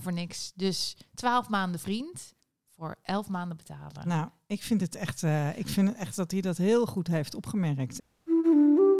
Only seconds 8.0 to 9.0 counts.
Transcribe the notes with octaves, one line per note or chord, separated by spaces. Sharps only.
E4
E4
D4
G4